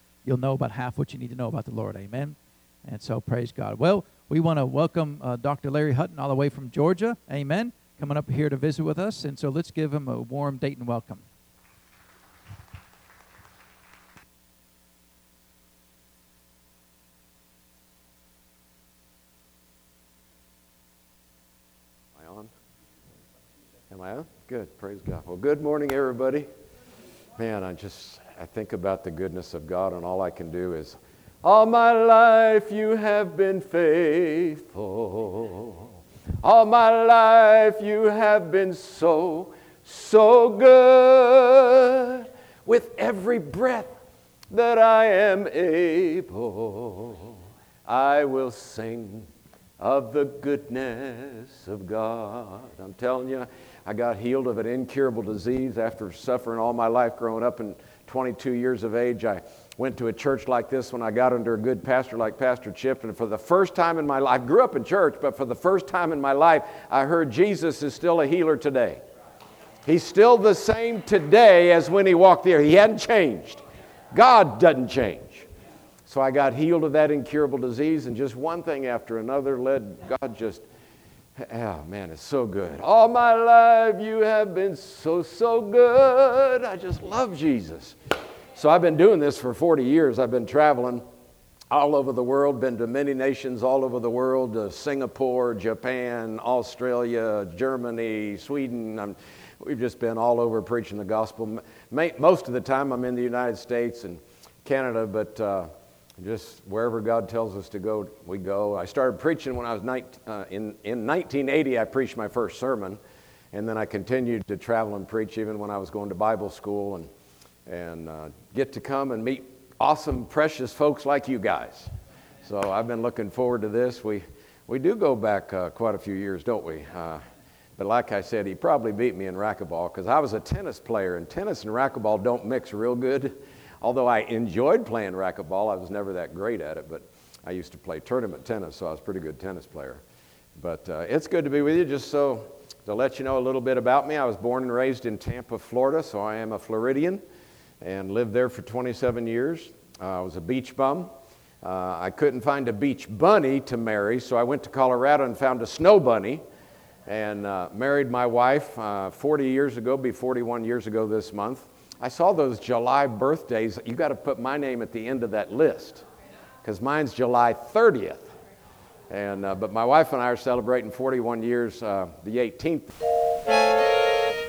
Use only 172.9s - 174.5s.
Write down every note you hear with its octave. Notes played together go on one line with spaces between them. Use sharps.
A#4 D#5 F5
A3 A4 C5 C#5 F5 G#5
A#4 D#5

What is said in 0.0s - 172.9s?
you'll know about half what you need to know about the Lord. Amen. And so praise God. Well, we want to welcome uh, Dr. Larry Hutton all the way from Georgia. Amen. Coming up here to visit with us. And so let's give him a warm Dayton welcome. Am I on? On? Good. Praise God. Well, good morning, everybody man, I just I think about the goodness of God, and all I can do is, all my life you have been faithful. All my life you have been so, so good. With every breath that I am able, I will sing of the goodness of God. I'm telling you, I got healed of an incurable disease after suffering all my life growing up and 22 years of age. I went to a church like this when I got under a good pastor like Pastor Chip, and for the first time in my life, I grew up in church, but for the first time in my life, I heard Jesus is still a healer today. He's still the same today as when he walked there. He hadn't changed. God doesn't change. So I got healed of that incurable disease, and just one thing after another led God just Oh man, it's so good. All my life you have been so, so good. I just love Jesus. So I've been doing this for 40 years. I've been traveling all over the world, been to many nations all over the world uh, Singapore, Japan, Australia, Germany, Sweden. I'm, we've just been all over preaching the gospel. Most of the time I'm in the United States and Canada, but. Uh, just wherever God tells us to go, we go. I started preaching when I was 19, uh, in, in 1980. I preached my first sermon, and then I continued to travel and preach even when I was going to Bible school and, and uh, get to come and meet awesome, precious folks like you guys. So I've been looking forward to this. We, we do go back uh, quite a few years, don't we? Uh, but like I said, he probably beat me in racquetball because I was a tennis player, and tennis and racquetball don't mix real good. Although I enjoyed playing racquetball, I was never that great at it, but I used to play tournament tennis, so I was a pretty good tennis player. But uh, it's good to be with you. Just so to let you know a little bit about me, I was born and raised in Tampa, Florida, so I am a Floridian and lived there for 27 years. Uh, I was a beach bum. Uh, I couldn't find a beach bunny to marry, so I went to Colorado and found a snow bunny and uh, married my wife uh, 40 years ago, be 41 years ago this month. I saw those July birthdays. You got to put my name at the end of that list because mine's July 30th. And, uh, but my wife and I are celebrating 41 years uh, the 18th